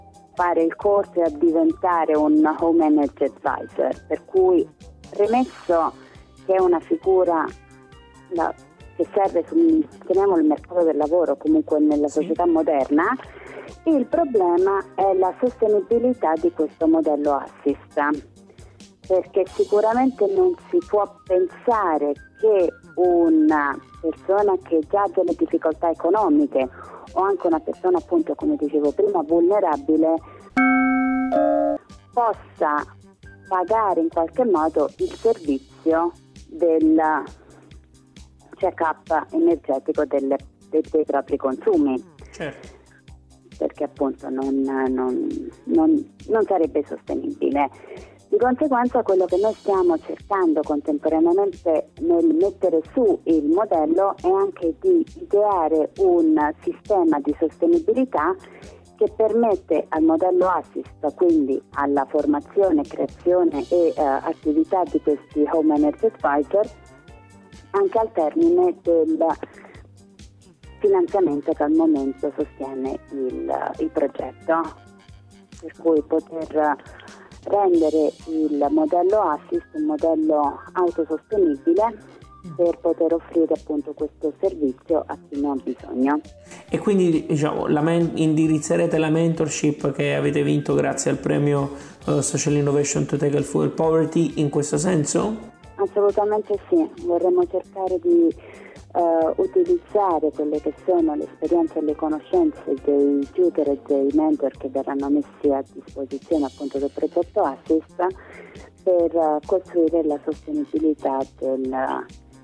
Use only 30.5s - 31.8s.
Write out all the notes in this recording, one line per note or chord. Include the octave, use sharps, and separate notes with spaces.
C4 F#5 E6 G6 C#7
D4 C#5 D#5 F5